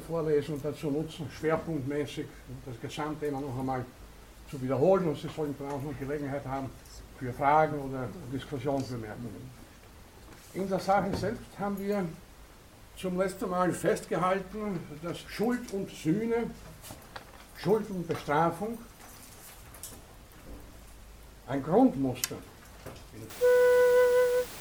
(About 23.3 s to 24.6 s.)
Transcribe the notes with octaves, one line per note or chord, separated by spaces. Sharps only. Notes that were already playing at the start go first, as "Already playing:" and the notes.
B4